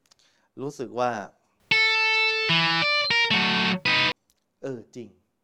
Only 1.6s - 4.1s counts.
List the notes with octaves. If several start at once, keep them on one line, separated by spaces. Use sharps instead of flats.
A4
E3
D5
A#4
F#3 A3
D#4 B4